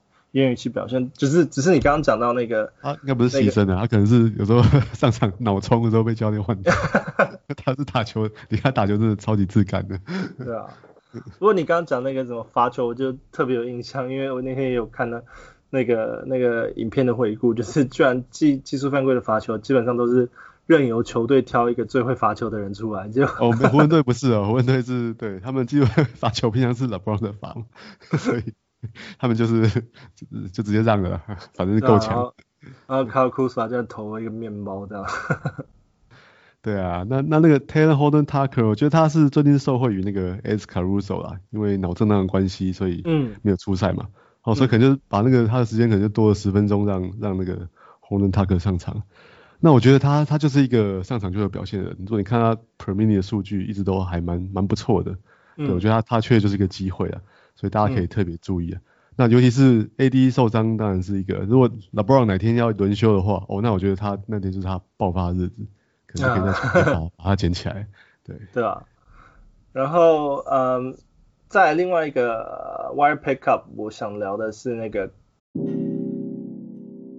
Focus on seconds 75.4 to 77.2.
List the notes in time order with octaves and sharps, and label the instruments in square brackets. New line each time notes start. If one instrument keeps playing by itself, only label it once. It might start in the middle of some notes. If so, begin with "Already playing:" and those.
[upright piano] C3 E3 G3 A#3 C#4